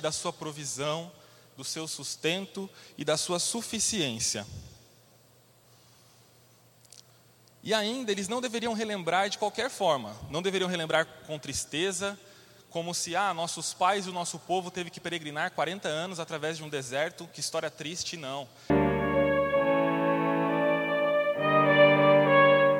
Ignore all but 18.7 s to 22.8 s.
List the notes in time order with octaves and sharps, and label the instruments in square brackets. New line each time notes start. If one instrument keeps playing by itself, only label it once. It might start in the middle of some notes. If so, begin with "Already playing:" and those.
Already playing: [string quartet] D2 D3 G3 A#3 D4 [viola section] C#5
[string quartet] E3 A3 C#4
[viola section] D5
[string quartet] D3 G3 A#3 [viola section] D#5
[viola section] D5
D5
C#5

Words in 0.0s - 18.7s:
da sua provisão, do seu sustento e da sua suficiência. E ainda eles não deveriam relembrar de qualquer forma, não deveriam relembrar com tristeza, como se, ah, nossos pais e o nosso povo teve que peregrinar 40 anos através de um deserto, que história triste, não.